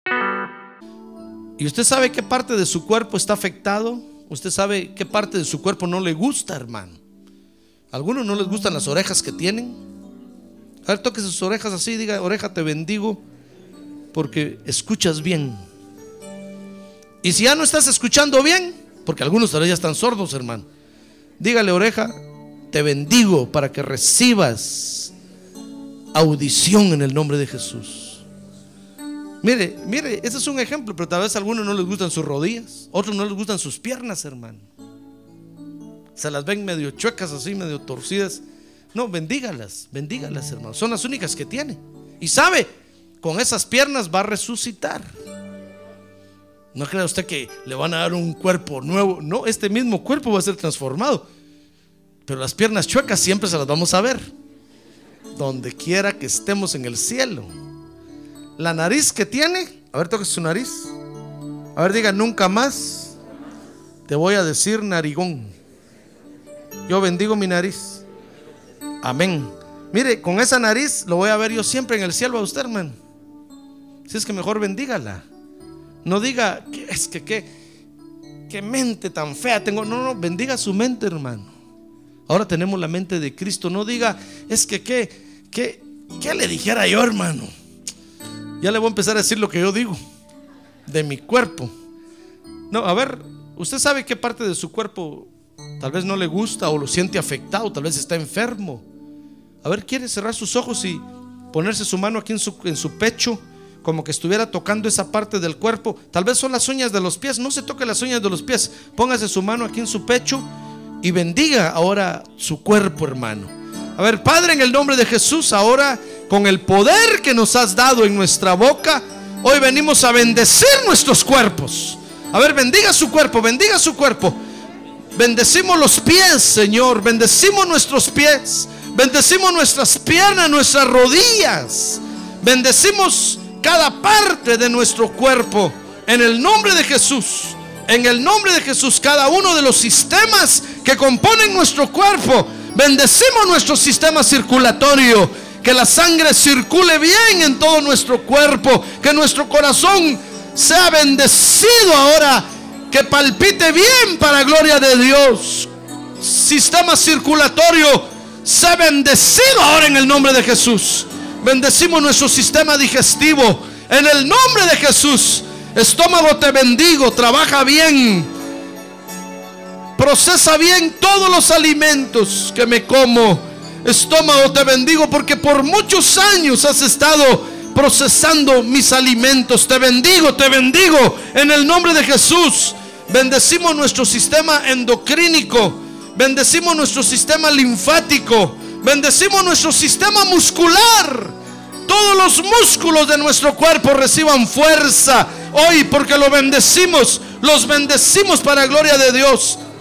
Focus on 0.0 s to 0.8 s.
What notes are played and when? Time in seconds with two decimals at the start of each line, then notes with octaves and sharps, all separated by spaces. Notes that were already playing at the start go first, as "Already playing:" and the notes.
0.06 F#4
0.11 B3
0.16 A4
0.21 G3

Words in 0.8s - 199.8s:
¿Y usted sabe qué parte de su cuerpo está afectado? Usted sabe qué parte de su cuerpo no le gusta, hermano. A algunos no les gustan las orejas que tienen. A ver, toque sus orejas así, diga, oreja, te bendigo, porque escuchas bien. Y si ya no estás escuchando bien, porque algunos todavía están sordos, hermano, dígale, oreja, te bendigo para que recibas audición en el nombre de Jesús. Mire, mire, ese es un ejemplo, pero tal vez a algunos no les gustan sus rodillas, otros no les gustan sus piernas, hermano. Se las ven medio chuecas así, medio torcidas. No, bendígalas, bendígalas, hermano. Son las únicas que tiene. Y sabe, con esas piernas va a resucitar. No crea usted que le van a dar un cuerpo nuevo. No, este mismo cuerpo va a ser transformado. Pero las piernas chuecas siempre se las vamos a ver. Donde quiera que estemos en el cielo. La nariz que tiene, a ver, toque su nariz. A ver, diga, nunca más te voy a decir narigón. Yo bendigo mi nariz. Amén. Mire, con esa nariz lo voy a ver yo siempre en el cielo a usted, hermano. Si es que mejor bendígala. No diga, es que qué, qué mente tan fea tengo. No, no, bendiga su mente, hermano. Ahora tenemos la mente de Cristo. No diga, es que qué, qué, qué le dijera yo, hermano. Ya le voy a empezar a decir lo que yo digo de mi cuerpo. No, a ver, usted sabe qué parte de su cuerpo tal vez no le gusta o lo siente afectado, tal vez está enfermo. A ver, quiere cerrar sus ojos y ponerse su mano aquí en su, en su pecho, como que estuviera tocando esa parte del cuerpo. Tal vez son las uñas de los pies, no se toque las uñas de los pies. Póngase su mano aquí en su pecho y bendiga ahora su cuerpo, hermano. A ver, Padre, en el nombre de Jesús, ahora con el poder que nos has dado en nuestra boca, hoy venimos a bendecir nuestros cuerpos. A ver, bendiga su cuerpo, bendiga su cuerpo. Bendecimos los pies, Señor. Bendecimos nuestros pies. Bendecimos nuestras piernas, nuestras rodillas. Bendecimos cada parte de nuestro cuerpo. En el nombre de Jesús. En el nombre de Jesús, cada uno de los sistemas que componen nuestro cuerpo. Bendecimos nuestro sistema circulatorio que la sangre circule bien en todo nuestro cuerpo, que nuestro corazón sea bendecido ahora, que palpite bien para gloria de Dios. Sistema circulatorio, sea bendecido ahora en el nombre de Jesús. Bendecimos nuestro sistema digestivo en el nombre de Jesús. Estómago te bendigo, trabaja bien. Procesa bien todos los alimentos que me como estómago, te bendigo porque por muchos años has estado procesando mis alimentos. Te bendigo, te bendigo en el nombre de Jesús. Bendecimos nuestro sistema endocrínico. Bendecimos nuestro sistema linfático. Bendecimos nuestro sistema muscular. Todos los músculos de nuestro cuerpo reciban fuerza hoy porque lo bendecimos. Los bendecimos para gloria de Dios.